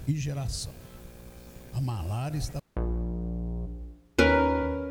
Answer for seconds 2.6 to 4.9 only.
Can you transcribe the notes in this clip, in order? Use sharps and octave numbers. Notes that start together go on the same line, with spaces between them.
A#1
D#2 C#4 A#4 B4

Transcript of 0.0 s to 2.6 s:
e geração. A malária está